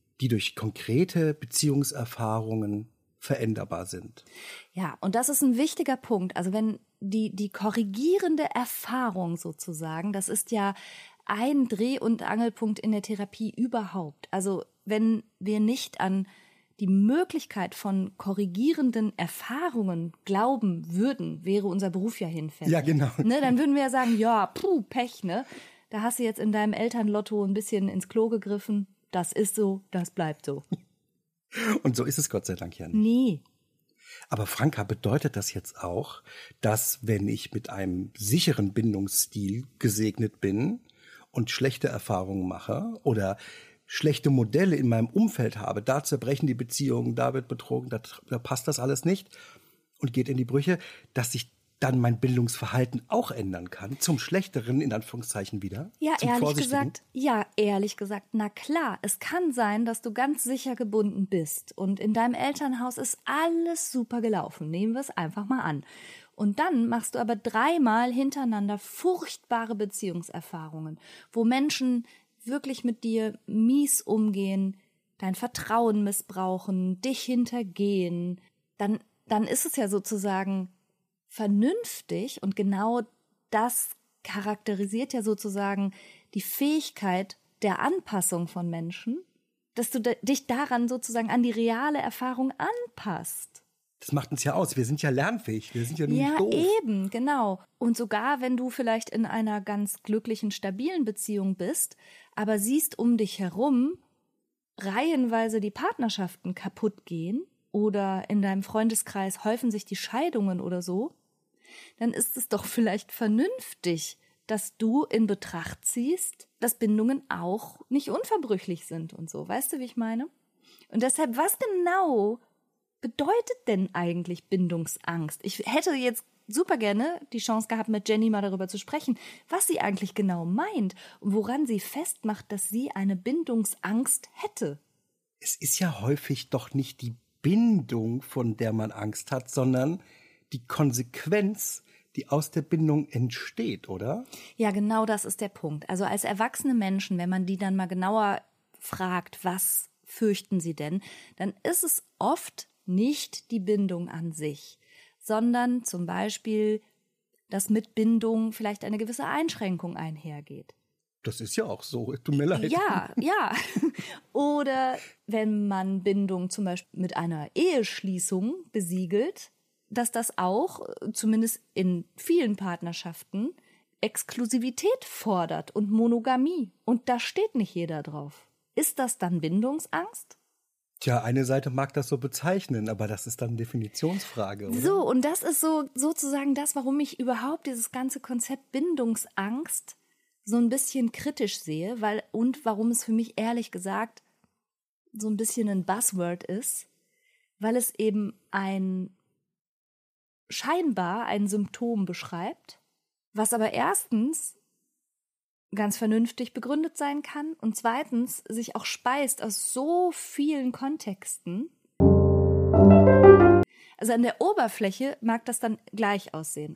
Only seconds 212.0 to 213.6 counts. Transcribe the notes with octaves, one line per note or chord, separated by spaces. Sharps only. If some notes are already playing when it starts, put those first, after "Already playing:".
Already playing: F2 C#3 G3
G2 G3 E5
E5
C5
G4
F4